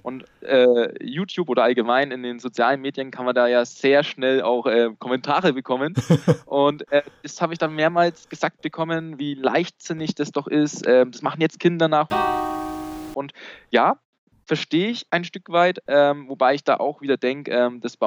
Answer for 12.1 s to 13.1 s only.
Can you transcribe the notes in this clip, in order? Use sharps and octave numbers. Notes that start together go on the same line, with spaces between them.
D#4 F#4 G4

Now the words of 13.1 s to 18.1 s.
Und ja, verstehe ich ein Stück weit, ähm, wobei ich da auch wieder denke, ähm, dass bei